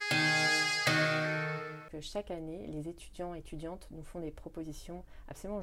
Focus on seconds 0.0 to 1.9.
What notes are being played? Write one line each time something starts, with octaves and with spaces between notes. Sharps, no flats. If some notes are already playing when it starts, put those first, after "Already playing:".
Already playing: G#4
D#3
D#3 F#4
A4